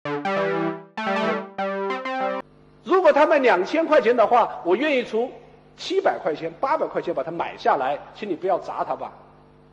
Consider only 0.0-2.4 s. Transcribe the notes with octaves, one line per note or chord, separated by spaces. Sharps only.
D3
G3
E3
A3
G3
A3
E3
G3
G3
C4
C4
G3